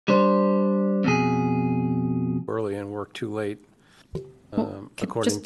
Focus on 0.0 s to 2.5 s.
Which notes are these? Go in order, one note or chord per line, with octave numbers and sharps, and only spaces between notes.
G3 D4 C5
F2 B2 G#4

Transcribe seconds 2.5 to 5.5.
early and worked too late, um, Can- according just-